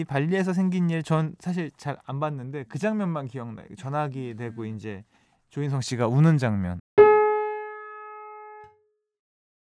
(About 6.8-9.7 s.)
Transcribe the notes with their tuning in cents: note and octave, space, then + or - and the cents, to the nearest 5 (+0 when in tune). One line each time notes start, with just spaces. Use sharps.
G#4 +35